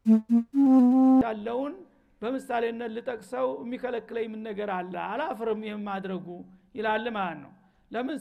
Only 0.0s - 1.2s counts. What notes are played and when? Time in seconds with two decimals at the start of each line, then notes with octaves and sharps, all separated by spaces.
0.06 A3
0.30 A#3
0.54 C#4
0.66 C4
0.79 B3
0.92 C4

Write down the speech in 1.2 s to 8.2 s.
ያለውን በምሳሌነት ልጠቅሰው የሚከለክለኝ ምን ነገር አለ? አላፍርም ይህም ማድረጉ ይላል ማለት ነው። ለምን